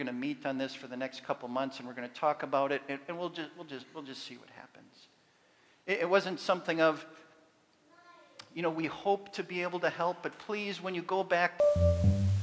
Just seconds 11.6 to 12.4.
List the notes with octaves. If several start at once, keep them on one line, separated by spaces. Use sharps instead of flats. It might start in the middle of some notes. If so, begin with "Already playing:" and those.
Already playing: D5
F2
G2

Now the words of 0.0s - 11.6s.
going to meet on this for the next couple months and we're going to talk about it and, and we'll, just, we'll, just, we'll just see what happens. It, wasn't something of, you know, we hope to be able to help, but please, when you go back